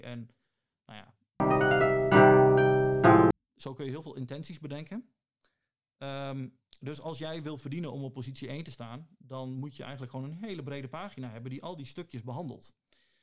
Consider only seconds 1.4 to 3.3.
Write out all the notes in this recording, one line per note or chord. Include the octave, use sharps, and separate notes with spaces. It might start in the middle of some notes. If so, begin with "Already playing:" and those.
Already playing: C3 D#3 G3
D#5
F#5
F5
E5
C3 D#3 G3 F#5
G5
A2 F3 G#3 C4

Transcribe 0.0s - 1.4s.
En nou ja,